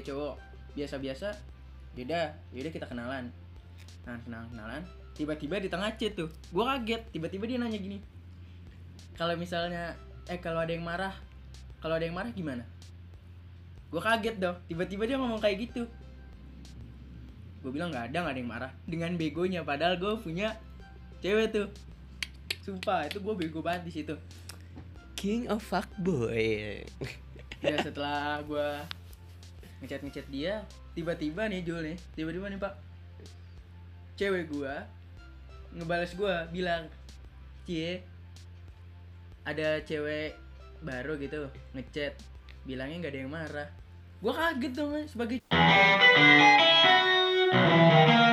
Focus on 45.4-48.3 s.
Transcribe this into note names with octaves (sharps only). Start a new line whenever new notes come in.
E2
G3
B4
D3
G#5
E4
F#4
B1
E3
D#3
A#3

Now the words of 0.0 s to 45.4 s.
cowok. Biasa-biasa yaudah yaudah kita kenalan. Nah kenalan kenalan tiba-tiba di tengah chat tuh gue kaget. Tiba-tiba dia nanya gini kalau misalnya eh kalau ada yang marah kalau ada yang marah gimana? Gue kaget dong tiba-tiba dia ngomong kayak gitu. Gue bilang nggak ada nggak ada yang marah. Dengan begonya padahal gue punya cewek tuh. Sumpah itu gue bego banget di situ king of fuckboy ya setelah gue ngechat ngechat dia tiba-tiba nih Jul nih tiba-tiba nih pak. Cewek gue ngebales gue bilang cie ada cewek baru gitu ngechat bilangnya nggak ada yang marah. Gue kaget dong sebagai